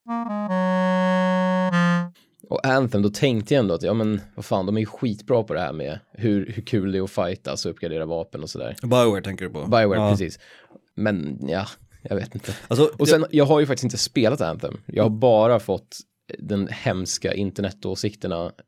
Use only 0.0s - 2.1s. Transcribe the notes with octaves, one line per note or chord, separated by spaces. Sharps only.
A#3
A#3
G#3
F#3
F3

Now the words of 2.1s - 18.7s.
Och Anthem, då tänkte jag ändå att, ja men vad fan, de är ju skitbra på det här med hur, hur kul det är att fightas och uppgradera vapen och sådär. Bioware tänker du på. Bioware, ja. precis. Men ja, jag vet inte. Alltså, Och sen, jag har ju faktiskt inte spelat Anthem. Jag har bara fått den hemska internetåsikterna